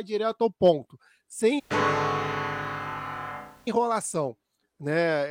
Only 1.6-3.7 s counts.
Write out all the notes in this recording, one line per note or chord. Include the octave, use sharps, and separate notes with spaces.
G#1 D3 G#3 B4 A5 C#6